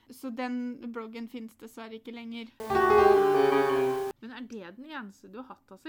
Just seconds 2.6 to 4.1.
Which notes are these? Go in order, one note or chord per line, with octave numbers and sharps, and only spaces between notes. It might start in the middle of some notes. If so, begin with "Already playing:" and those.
Already playing: A3
G4
F#4
G#4
G#3 G4
D3
C#3
C#3
C3